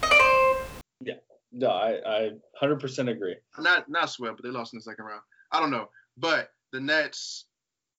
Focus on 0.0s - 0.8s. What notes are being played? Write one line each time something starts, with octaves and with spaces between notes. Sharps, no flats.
D#5
D5
C5